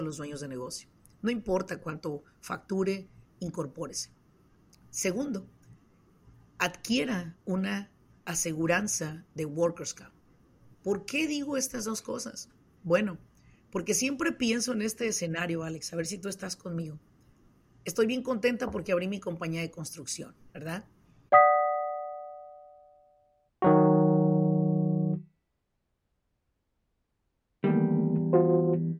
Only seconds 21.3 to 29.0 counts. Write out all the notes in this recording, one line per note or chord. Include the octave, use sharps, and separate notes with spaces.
D5 F#5 D#6 B6
D#3 F#3 F#4
E2 D#3 G3 A3 A#3
F4 F#4 C5